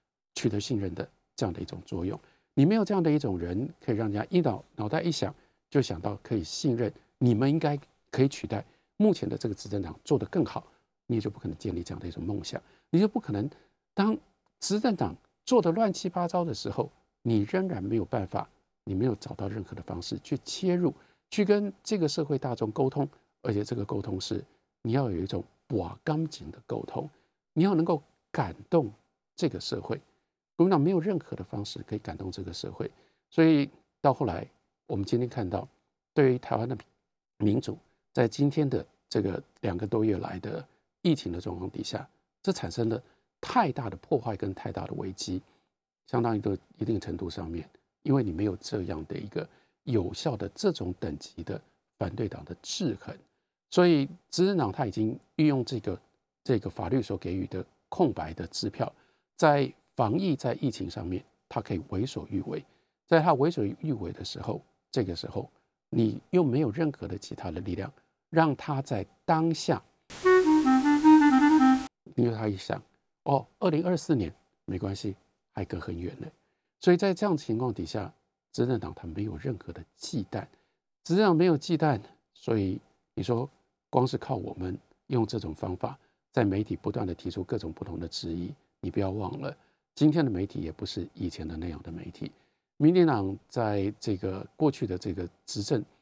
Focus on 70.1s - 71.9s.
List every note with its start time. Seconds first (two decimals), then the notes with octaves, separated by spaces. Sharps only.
70.25 F#4
70.45 D#4
70.64 C4
70.83 D4
71.02 D#4
71.21 D4
71.31 C4
71.41 D4
71.50 D#4
71.60 C4